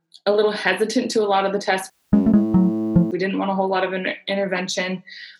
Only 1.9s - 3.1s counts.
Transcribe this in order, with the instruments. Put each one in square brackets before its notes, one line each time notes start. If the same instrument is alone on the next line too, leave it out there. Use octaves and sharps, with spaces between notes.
[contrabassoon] F#2 [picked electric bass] G#3
[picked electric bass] A3
[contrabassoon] A2 [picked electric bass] G#3
[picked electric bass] F#3
F3